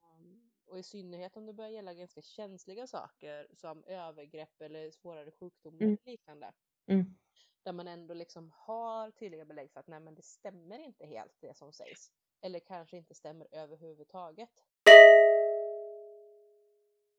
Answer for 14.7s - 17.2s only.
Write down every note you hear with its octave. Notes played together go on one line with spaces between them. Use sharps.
G#4 D#5 E5 A#6 B6 F#7